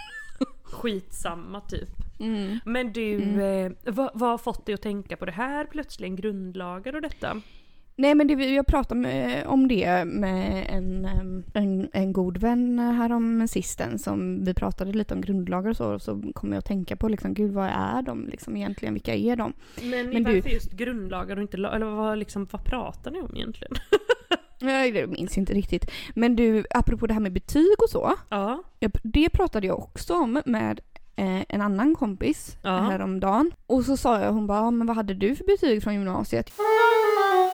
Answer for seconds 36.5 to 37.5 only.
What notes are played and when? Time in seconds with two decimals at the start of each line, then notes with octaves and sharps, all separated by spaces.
36.59 G#4
36.64 A4
36.78 A#4
36.90 A4
37.04 G#4
37.17 G4
37.31 F#4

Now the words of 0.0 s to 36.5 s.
Skitsamma typ. Men du, eh, vad, vad har fått dig att tänka på det här plötsligen? Grundlagar och detta? Nej men det, jag pratade med, om det med en, en, en god vän härom sisten som vi pratade lite om grundlagar och så. Och så kom jag att tänka på liksom, gud vad är de liksom egentligen? Vilka är de? Men, Men du- varför just grundlagar och inte Eller vad, liksom, vad pratar ni om egentligen? Nej, det minns inte riktigt. Men du, apropå det här med betyg och så. Ja. jag- Det pratade jag också om med eh, en annan kompis Ja. häromdagen. Och så sa jag, hon bara, "Ja, men vad hade du för betyg från gymnasiet?